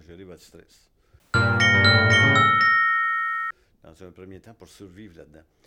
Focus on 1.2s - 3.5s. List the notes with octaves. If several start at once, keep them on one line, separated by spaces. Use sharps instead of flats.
G2 A#2 F6
A#6 C#7 G7
G2
A2 F6
G2
A2 A#6 C#7 G7
A2 C#3
E6
A#6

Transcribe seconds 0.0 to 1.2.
gérer votre stress